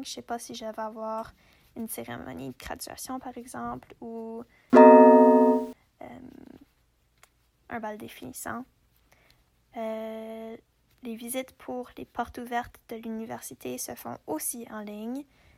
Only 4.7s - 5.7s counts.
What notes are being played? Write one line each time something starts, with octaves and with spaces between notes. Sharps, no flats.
B3 C4 F#4 A4 D#5 A#5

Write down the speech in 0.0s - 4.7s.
Je sais pas si je vais avoir une cérémonie de graduation, par exemple, ou